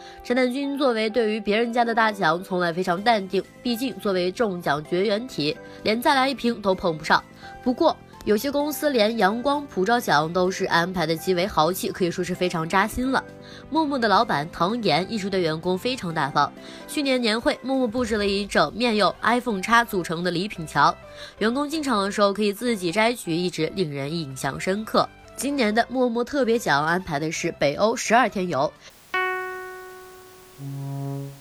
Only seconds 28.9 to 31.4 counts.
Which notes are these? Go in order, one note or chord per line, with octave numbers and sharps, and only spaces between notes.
F#4
C#3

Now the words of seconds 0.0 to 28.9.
陈旦君作为对于别人家的大奖，从来非常淡定，毕竟作为中奖绝缘体，连再来一瓶都碰不上。不过，有些公司连阳光普照奖都是安排的极为豪气，可以说是非常扎心了。木木的老板唐岩一直对员工非常大方。去年年会，木木布置了一整面由 iPhone 叉组成的礼品墙，员工进场的时候可以自己摘取，一直令人印象深刻。今年的陌陌特别奖安排的是北欧十二天游，